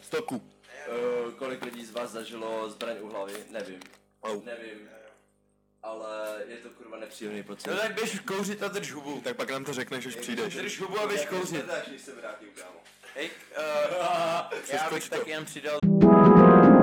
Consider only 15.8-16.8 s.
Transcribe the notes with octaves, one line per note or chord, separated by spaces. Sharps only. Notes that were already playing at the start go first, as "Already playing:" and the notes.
E3 G3
F#3 G#3 B3 E4 G#4
F3 G#3 A#3 F#4 G#4
F3 G3 B3 A#4 C5
G#3 A3 C4 D4 D#4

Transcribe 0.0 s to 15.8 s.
Stoku. uh, kolik lidí z vás zažilo zbraň u hlavy, nevím. Au. Nevím. Ale je to kurva nepříjemný pocit. No tak běž kouřit a drž hubu. Tak pak nám to řekneš, až přijdeš. Drž hubu a běž kouřit. Dáš, než se vrátím, kámo. Hej, uh, já bych taky jen přidal